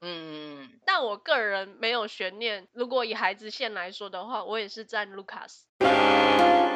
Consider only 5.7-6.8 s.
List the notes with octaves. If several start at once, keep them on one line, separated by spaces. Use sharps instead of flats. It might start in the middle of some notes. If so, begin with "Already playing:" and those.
G#2 C#4 D4 G4 F5
F4